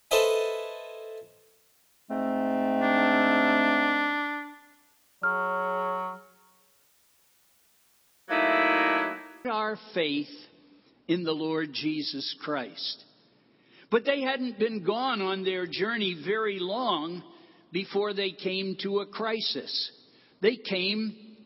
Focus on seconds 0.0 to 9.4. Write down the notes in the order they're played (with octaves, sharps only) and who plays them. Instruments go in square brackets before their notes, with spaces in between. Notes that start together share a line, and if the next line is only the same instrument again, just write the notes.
[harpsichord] A4 B4 C5 D#5 E5 G#5
[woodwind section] G#2 A3 C4
[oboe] D4
[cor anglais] F#3 [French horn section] G#4 C#5 [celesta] F6
[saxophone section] F#3 A3 A#3 D#4 E4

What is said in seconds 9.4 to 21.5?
our faith in the Lord Jesus Christ. But they hadn't been gone on their journey very long before they came to a crisis. They came